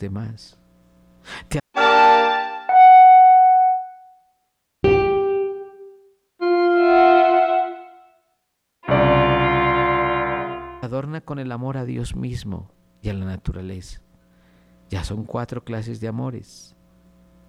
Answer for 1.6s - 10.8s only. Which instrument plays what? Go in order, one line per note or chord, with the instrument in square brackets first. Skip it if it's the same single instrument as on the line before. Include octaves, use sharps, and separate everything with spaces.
[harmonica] A#3 D4 G4 [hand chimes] G5 F6 [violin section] A5
[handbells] F#5
[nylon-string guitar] G4
[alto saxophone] F4
[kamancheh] E5 F#5
[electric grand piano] C2 C#3 D5 [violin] F4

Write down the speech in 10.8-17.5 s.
adorna con el amor a Dios mismo y a la naturaleza. Ya son cuatro clases de amores.